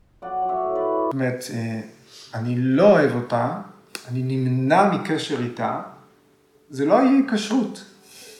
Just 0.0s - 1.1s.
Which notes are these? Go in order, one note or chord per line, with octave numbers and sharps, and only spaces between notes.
F#3 D5 F#5
F#3
C#5 E5
A2
B4 D5
A2